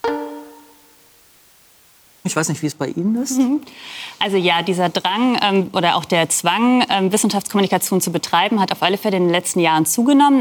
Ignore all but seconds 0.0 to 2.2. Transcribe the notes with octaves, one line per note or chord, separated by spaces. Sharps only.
D4 A#4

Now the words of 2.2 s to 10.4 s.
Ich weiß nicht, wie es bei Ihnen ist. Mhm. Also ja, dieser Drang ähm, oder auch der Zwang, ähm, Wissenschaftskommunikation zu betreiben, hat auf alle Fälle in den letzten Jahren zugenommen.